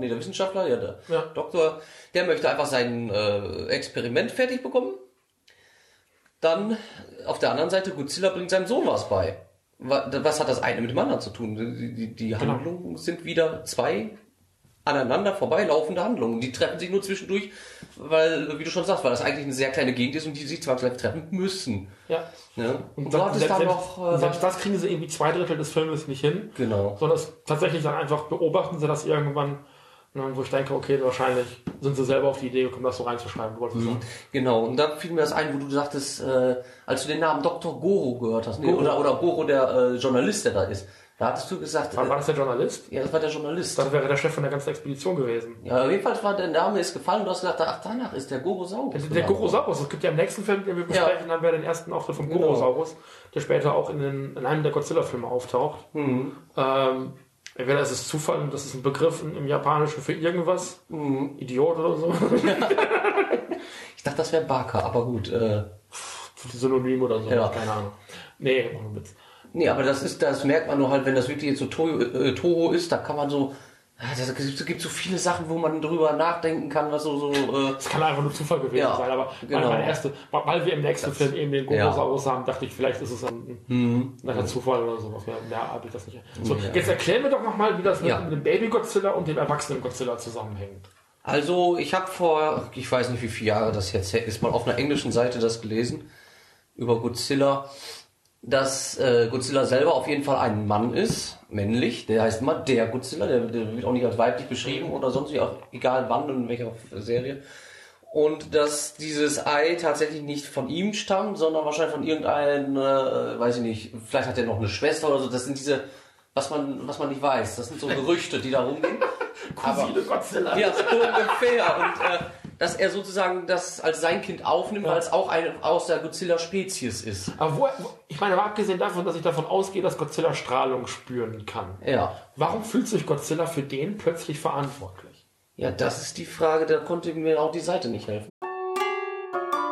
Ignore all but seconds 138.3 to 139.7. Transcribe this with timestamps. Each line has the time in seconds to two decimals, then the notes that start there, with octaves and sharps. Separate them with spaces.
138.42 F#4 A5
138.76 G4 G#4
139.33 F4 C#5 D#5
139.52 D4 B5 D6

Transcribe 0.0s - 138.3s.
nee, der Wissenschaftler, ja, der Ja. Doktor, der möchte einfach sein äh, Experiment fertig bekommen. Dann auf der anderen Seite, Godzilla bringt seinem Sohn was bei. Wa- Was hat das eine mit dem anderen zu tun? Die, die, die Genau. Handlungen sind wieder zwei aneinander vorbeilaufende Handlungen. Die treffen sich nur zwischendurch, weil, wie du schon sagst, weil das eigentlich eine sehr kleine Gegend ist und die sich zwangsläufig treffen müssen. Ja. Ne? Und, Und selbst, selbst, noch... Äh, selbst das kriegen sie irgendwie zwei Drittel des Filmes nicht hin. Genau. Sondern es tatsächlich dann einfach beobachten sie das irgendwann, ne, wo ich denke, okay, wahrscheinlich sind sie selber auf die Idee gekommen, das so reinzuschreiben. Sagen. Genau, und da fiel mir das ein, wo du sagtest, äh, als du den Namen Dr. Goro gehört hast, nee, Goro. oder, oder Goro, der äh, Journalist, der da ist. Da hattest du gesagt, War, war das der Journalist? ja, das war der Journalist. Das wäre der Chef von der ganzen Expedition gewesen. Ja, jedenfalls war der Name ist gefallen. Du hast gesagt, ach, danach ist der Gorosaurus. Der, der. Gorosaurus, es gibt ja im nächsten Film, den wir besprechen, haben wir den ersten Auftritt vom Genau. Gorosaurus, der später auch in, den, in einem der Godzilla-Filme auftaucht. Mhm. Ähm, entweder ist es Zufall, das ist ein Begriff im, im Japanischen für irgendwas, Mhm. Idiot oder so, Ich dachte, das wäre Barker, aber gut. Äh, Synonym oder so, Ja. keine Ahnung. Nee, ohne Witz. Nee, aber das ist, das merkt man nur halt, wenn das wirklich jetzt so Toho, äh, Toho ist, da kann man so, ah, das gibt, es gibt so viele Sachen, wo man drüber nachdenken kann, was so, so, äh, Es kann einfach nur Zufall gewesen Ja, sein, aber genau. meine erste, weil wir im nächsten Film eben den Ja. Gorosaurus haben, dachte ich, vielleicht ist es ein, ein netter Zufall oder sowas. Mehr, mehr habe ich das nicht. So, Ja. jetzt erklären wir doch nochmal, wie das mit Ja. dem Baby-Godzilla und dem erwachsenen Godzilla zusammenhängt. Also, ich habe vor, ich weiß nicht wie viele Jahre das jetzt her ist, mal auf einer englischen Seite das gelesen über Godzilla, dass äh, Godzilla selber auf jeden Fall ein Mann ist, männlich, der heißt immer der Godzilla, der, der wird auch nicht als weiblich beschrieben oder sonst wie, auch egal wann und in welcher Serie. Und dass dieses Ei tatsächlich nicht von ihm stammt, sondern wahrscheinlich von irgendeinem, äh, weiß ich nicht, vielleicht hat er noch eine Schwester oder so. Das sind diese, was man, was man nicht weiß. Das sind so Gerüchte, die da rumgehen. Cousine Godzilla. ja, so ungefähr. Und äh, dass er sozusagen das als sein Kind aufnimmt, weil es auch eine aus der Godzilla-Spezies ist. Aber wo, wo- ich meine, aber abgesehen davon, dass ich davon ausgehe, dass Godzilla Strahlung spüren kann. Ja. Warum fühlt sich Godzilla für den plötzlich verantwortlich? Ja, das ist die Frage, da konnte mir auch die Seite nicht helfen.